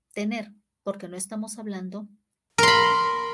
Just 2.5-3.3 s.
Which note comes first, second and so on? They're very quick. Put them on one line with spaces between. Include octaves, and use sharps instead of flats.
A#4 C6 B5